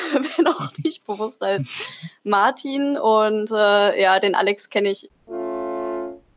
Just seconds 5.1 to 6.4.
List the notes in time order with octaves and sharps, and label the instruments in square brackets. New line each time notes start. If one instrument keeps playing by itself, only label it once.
[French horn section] A3 C#4 F4